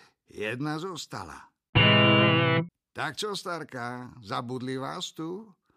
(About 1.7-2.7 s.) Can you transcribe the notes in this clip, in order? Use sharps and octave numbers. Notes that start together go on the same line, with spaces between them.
A2 C3 E3 G#3 F7